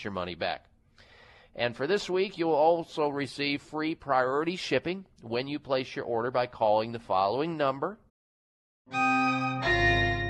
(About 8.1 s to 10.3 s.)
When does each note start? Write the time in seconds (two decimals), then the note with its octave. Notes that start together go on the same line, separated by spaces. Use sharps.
8.92 C3 G5 D#6
9.62 G#1 C#3 F4 A#6